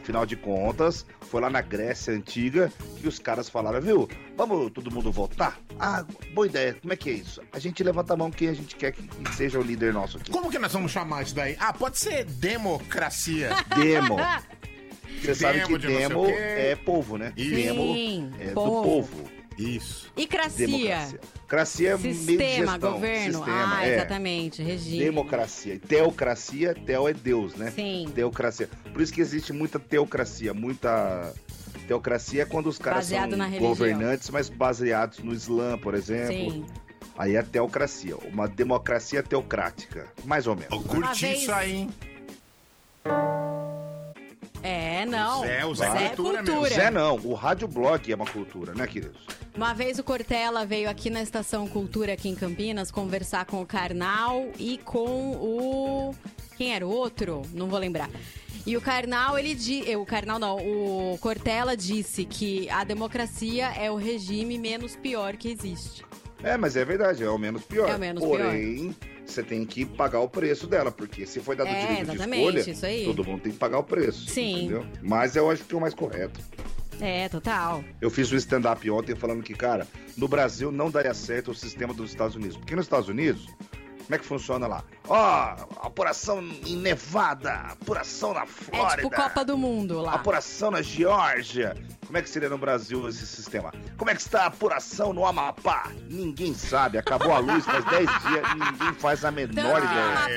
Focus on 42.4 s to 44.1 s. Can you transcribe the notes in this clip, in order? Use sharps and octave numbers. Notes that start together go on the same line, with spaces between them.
D#3 D4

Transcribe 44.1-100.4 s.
É, não. Zé, o Zé Zé é cultura, cultura. Zé não, o rádio blog é uma cultura, né, queridos? Uma vez o Cortella veio aqui na Estação Cultura, aqui em Campinas, conversar com o Karnal e com o. Quem era o outro? Não vou lembrar. E o Karnal, ele di... O Karnal não, o Cortella disse que a democracia é o regime menos pior que existe. É, mas é verdade, é o menos pior. É o menos Porém, você tem que pagar o preço dela, porque se foi dado o É, direito de exatamente, escolha, isso aí. todo mundo tem que pagar o preço. Sim. Entendeu? Mas eu acho que é o mais correto. É, total. Eu fiz um stand-up ontem falando que, cara, no Brasil não daria certo o sistema dos Estados Unidos. Porque nos Estados Unidos, como é que funciona lá? Ó, apuração em Nevada, apuração na Flórida. É tipo Copa do Mundo lá. Apuração na Geórgia. Como é que seria no Brasil esse sistema? Como é que está a apuração no Amapá? Ninguém sabe. Acabou a luz faz 10 dias e ninguém faz a menor Tanto que o ideia.